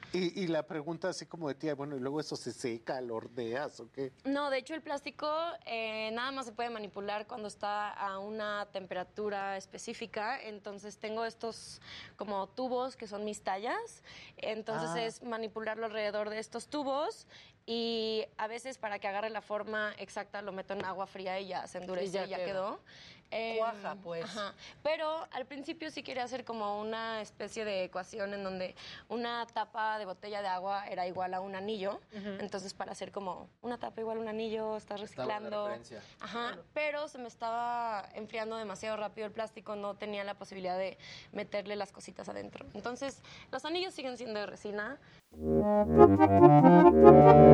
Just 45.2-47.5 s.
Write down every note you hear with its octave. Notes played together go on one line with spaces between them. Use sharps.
D#2
G#3
D#2
G2 F4 G#4
G2 D#4 G4
D3 D4 F4
F3 C4 D#4
D#4
D#2 D4 F4
D3 F4 G#4
D#2 G4 A#4